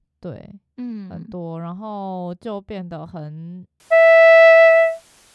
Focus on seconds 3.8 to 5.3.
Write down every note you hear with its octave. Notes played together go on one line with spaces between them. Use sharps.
E5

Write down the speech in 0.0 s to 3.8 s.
对，嗯，很多，然后就变得很。